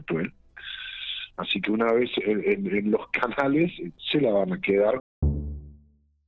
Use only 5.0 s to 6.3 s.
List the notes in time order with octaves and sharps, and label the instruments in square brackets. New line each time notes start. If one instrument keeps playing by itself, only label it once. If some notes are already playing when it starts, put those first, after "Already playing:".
[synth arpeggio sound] D2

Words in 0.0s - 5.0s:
Atuel, Así que una vez en, los canales se la van a quedar